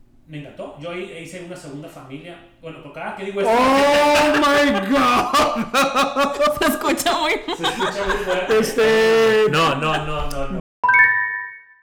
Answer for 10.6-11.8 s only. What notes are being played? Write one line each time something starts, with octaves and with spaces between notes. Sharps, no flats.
B5
G6
C#7
A6
A#6